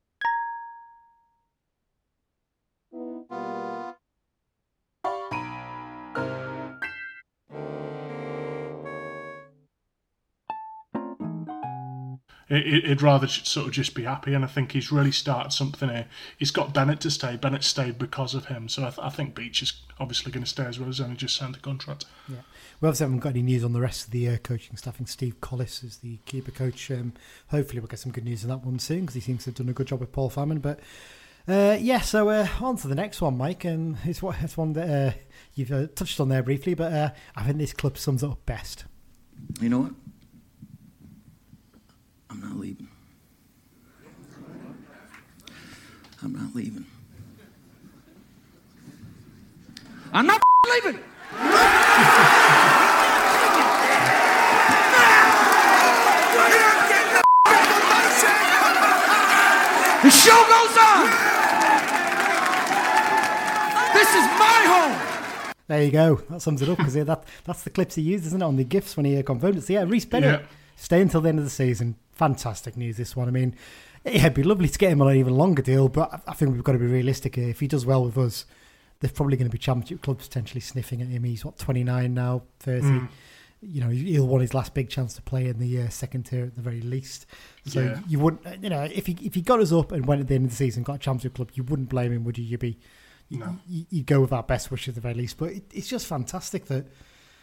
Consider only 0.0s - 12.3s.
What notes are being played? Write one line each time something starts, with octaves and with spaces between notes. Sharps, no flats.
A#5 G#6
B3 D#4 E4
B2 G3 A#3 B3 F4
G4 D5 F5 B5 C#6
B1 A#5 B5 D7 D#7
C2 G#2 C3 C4 A#4 F6
G6 B6 C7 E7
D2 D3 D#3 C4
D#2 A#3
C#5
A5
A3 C4 C#4 F4 D5 A#5
E3 F3 G#3 A3 D#4
D#4 F#5 C6
C3 F#5 G#5